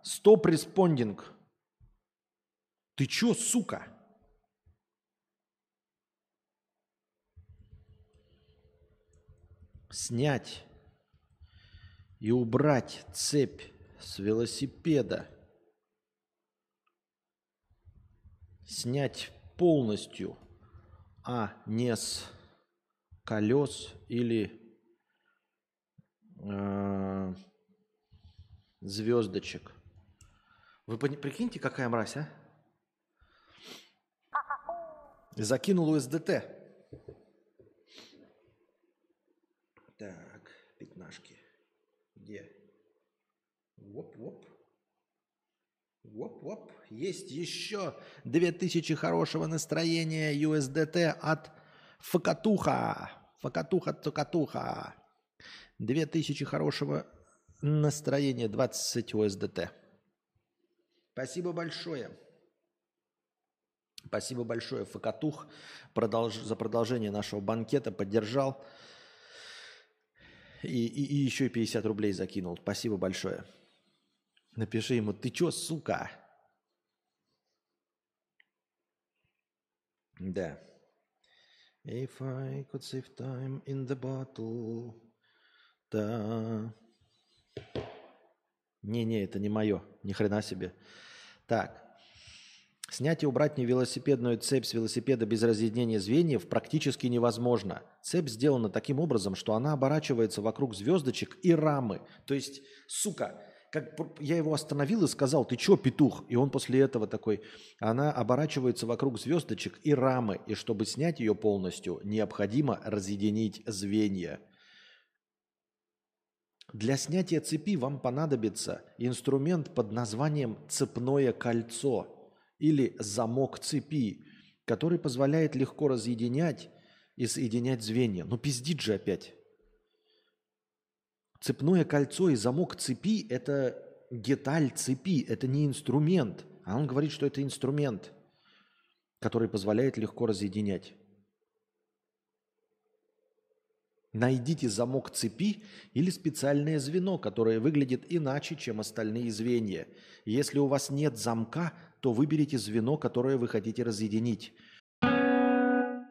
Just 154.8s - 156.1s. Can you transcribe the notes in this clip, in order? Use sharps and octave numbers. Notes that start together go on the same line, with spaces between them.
B3 C#4